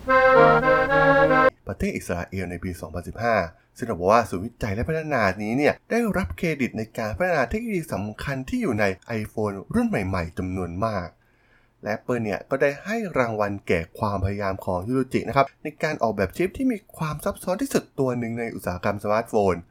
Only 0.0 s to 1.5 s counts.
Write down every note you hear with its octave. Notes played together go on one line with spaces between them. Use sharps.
C4 C5
D#3 A#3 A#4
D#3 C4 C5
D#3 C#4 C#5
D#3
C4 C5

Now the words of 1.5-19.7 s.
ประเทศอิสราเอลในปี 2015 ซึ่งเราบอกว่าศูนย์วิจัยและพัฒนานี้เนี่ยได้รับเครดิตในการพัฒนาเทคโนโลยีสำคัญที่อยู่ใน iPhone รุ่นใหม่ๆจำนวนมาก และ Apple เนี่ยก็ได้ให้รางวัลแก่ความพยายามของยูโรจินะครับในการออกแบบชิปที่มีความซับซ้อนที่สุดตัวหนึ่งในอุตสาหกรรมสมาร์ทโฟน